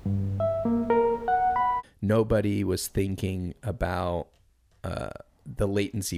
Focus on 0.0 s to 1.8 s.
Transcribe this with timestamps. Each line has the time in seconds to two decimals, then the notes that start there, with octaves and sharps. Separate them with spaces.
0.06 G2
0.40 E5
0.65 A#3
0.90 A#4
1.28 F#5
1.56 B5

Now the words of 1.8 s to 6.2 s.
nobody was thinking about. Uh, the latency